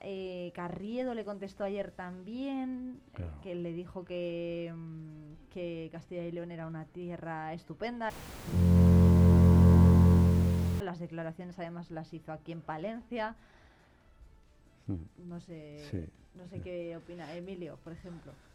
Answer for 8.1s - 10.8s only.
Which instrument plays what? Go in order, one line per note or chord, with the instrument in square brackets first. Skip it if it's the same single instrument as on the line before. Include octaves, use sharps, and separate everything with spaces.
[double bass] F1 F2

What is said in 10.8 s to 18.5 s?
Las declaraciones, además, las hizo aquí en Palencia. No sé, no sé qué opina Emilio, por ejemplo.